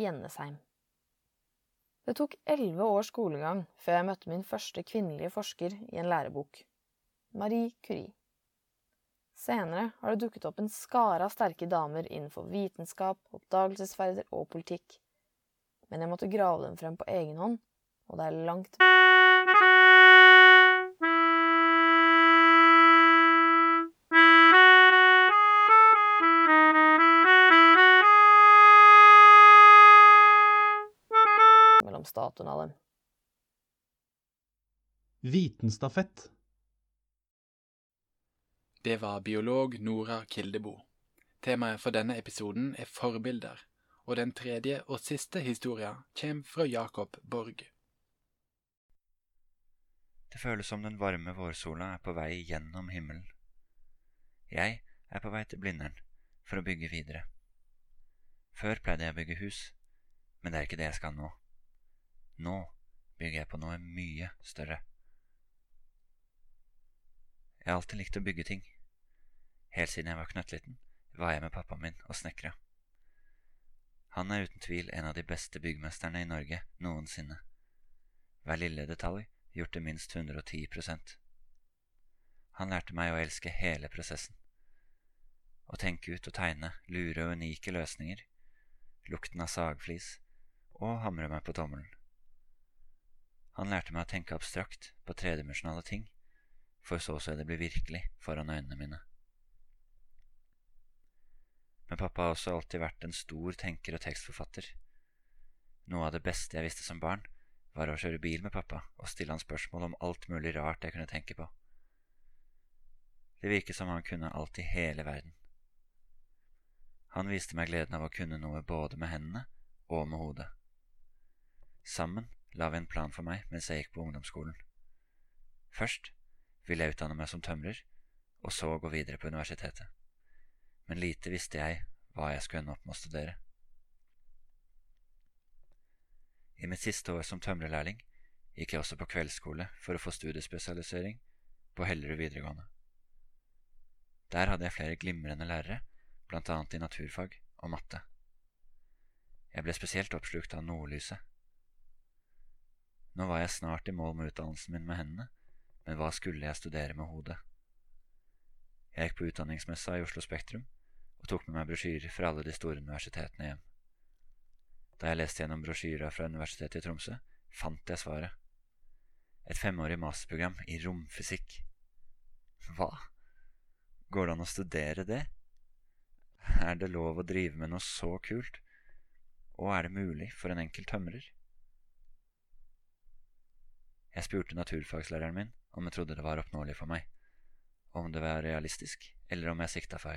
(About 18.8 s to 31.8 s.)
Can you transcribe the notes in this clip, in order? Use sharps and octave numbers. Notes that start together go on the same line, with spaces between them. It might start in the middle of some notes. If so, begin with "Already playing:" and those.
Already playing: F#4
F#4
G#4
F#4
E4
E4
F#4
F#4
G#4
A4
G#4
E4
D#4
D#4
E4
F#4
E4
F#4
G#4
A4
G#4
A4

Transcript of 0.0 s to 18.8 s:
Gjennesheim. Det tok elleve års skolegang før jeg møtte min første kvinnelige forsker i en lærebok, Marie Curie. Senere har det dukket opp en skare av sterke damer innenfor vitenskap, oppdagelsesferder og politikk, men jeg måtte grave dem frem på egen hånd, og det er langt